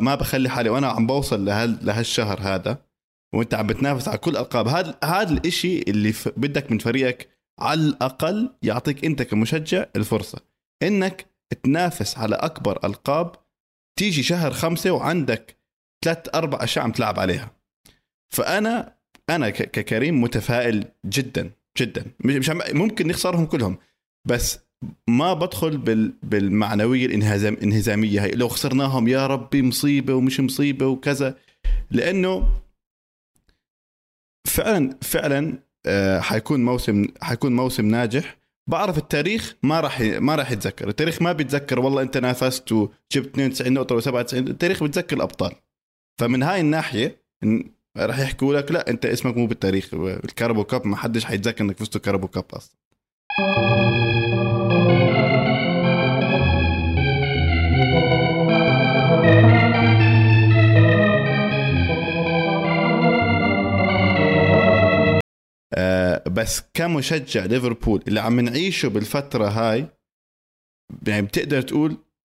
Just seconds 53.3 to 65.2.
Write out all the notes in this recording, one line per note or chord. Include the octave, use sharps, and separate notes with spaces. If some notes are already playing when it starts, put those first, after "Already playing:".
Already playing: G#5
G3
A#2
A#2
A#2
A#2
G3
A#2
F3 G#5
C3 F#5
A3 F5
C3 F5
C3 F#5
F3
A3 G5
C3
F#3 G#5
E2
E2
E2
C#3 G5
C#3
F#5
E2
F5
E2
C3 F#5
E3
E3
E3
A3 G5
C3
A3
E3
A2 D#5
A#3
F5
A#3
G5
A2
A2 A5
A2
A5
A2
E5
A2
E3 D#5
G#3
D#5
C#3
G5
G#3
C#3 G#5
F2
G5
E3
G#5
E3
E3 G5
G3
E3 F5
A#3
A#3 F5
G2
G3
G3
F#3 F5
F#5
G2 F5
D#3 E5
F#3
A3
G2
D#3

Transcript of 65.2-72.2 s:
آه بس كمشجع ليفربول اللي عم نعيشه بالفترة هاي يعني بتقدر تقول